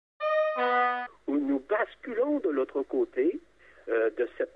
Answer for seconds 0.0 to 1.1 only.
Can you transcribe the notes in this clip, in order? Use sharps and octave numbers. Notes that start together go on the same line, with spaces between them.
D#5
B3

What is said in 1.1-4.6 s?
où nous basculons de l'autre côté euh, de cette